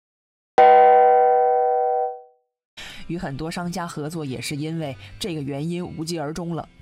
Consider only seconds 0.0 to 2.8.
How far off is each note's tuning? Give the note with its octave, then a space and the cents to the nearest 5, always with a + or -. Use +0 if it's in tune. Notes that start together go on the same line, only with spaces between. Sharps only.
B4 -15 D#5 +0 G5 -40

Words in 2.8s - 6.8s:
与很多商家合作也是因为这个原因无疾而终了。